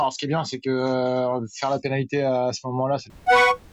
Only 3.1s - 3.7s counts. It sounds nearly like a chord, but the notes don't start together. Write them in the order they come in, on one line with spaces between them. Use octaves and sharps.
F#5 B4 C#6